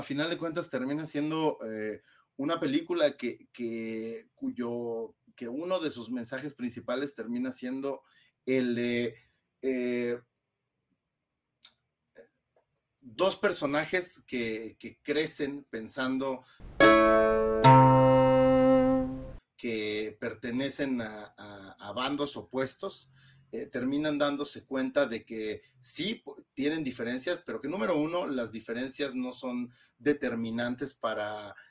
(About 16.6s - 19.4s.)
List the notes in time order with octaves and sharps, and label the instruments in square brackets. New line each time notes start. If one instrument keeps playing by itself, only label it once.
[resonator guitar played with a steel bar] A3 E4 C#5
[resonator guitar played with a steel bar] C3 [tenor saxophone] C4